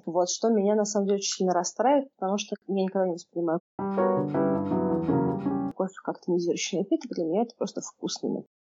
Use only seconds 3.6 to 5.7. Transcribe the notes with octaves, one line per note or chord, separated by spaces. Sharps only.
G3
B3 F#4 A#4 C#5
D3
G3 C#4 E4 B4
G2
F#3 B3 E4
E2
C#3 F#3 A#3 C#4
G3
C#4 G4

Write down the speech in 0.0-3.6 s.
Вот что меня на самом деле очень сильно расстраивает, потому что я никогда не воспринимаю